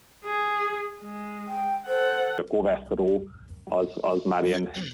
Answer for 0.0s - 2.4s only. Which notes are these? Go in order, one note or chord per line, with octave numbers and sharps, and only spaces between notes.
G#4
G#3
G5
A4 C5 F#5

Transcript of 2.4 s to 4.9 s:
a Covestro az, az már ilyen